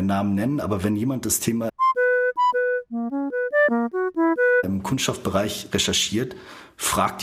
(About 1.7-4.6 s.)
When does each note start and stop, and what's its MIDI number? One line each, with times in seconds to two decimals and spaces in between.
1.79 1.91 84
1.96 2.30 71
2.37 2.50 83
2.54 2.77 71
2.91 3.08 58
3.11 3.31 61
3.31 3.47 71
3.52 3.70 74
3.70 3.86 58
3.93 4.08 66
4.16 4.33 64
4.37 4.60 71